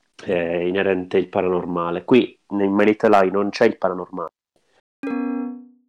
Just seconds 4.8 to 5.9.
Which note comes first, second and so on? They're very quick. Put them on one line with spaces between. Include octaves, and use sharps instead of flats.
C#4 A#4 B3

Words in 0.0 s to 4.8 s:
eh, inerente il paranormale. Qui in Melite Lie non c'è il paranormale,